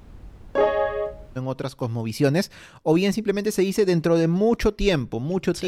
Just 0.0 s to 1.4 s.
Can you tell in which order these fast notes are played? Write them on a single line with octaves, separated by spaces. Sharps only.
C#5 G#4 D#5 G#5